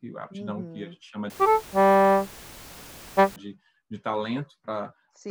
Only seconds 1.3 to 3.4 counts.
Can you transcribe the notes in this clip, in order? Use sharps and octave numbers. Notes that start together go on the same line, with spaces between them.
G4
A4
G3
G3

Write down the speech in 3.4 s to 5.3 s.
de, de talento para